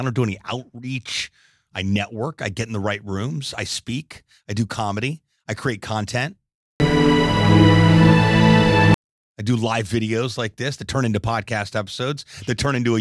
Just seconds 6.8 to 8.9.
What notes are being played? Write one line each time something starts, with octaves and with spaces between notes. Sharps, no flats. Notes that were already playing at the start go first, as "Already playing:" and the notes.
Already playing: E2 D3 B5
G#2 E3
A2 E3 A5
B5
G#2 E3 A5